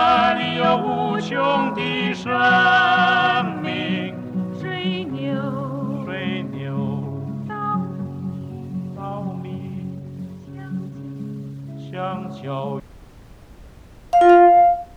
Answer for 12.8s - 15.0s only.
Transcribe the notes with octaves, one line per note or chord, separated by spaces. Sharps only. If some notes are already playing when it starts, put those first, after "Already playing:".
F5
F4
F5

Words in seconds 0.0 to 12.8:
里有无穷的生命。水牛、水牛、稻米、稻米、香蕉。